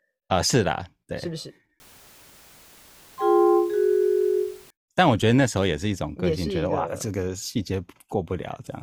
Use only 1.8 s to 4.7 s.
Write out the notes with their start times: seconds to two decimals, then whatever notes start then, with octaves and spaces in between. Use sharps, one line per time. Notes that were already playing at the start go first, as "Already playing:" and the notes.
3.18 F4 G#4 G5 C6
3.70 F#4 G#4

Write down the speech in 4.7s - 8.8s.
但我觉得那时候也是一种个性，觉得哇，这个细节过不了这样。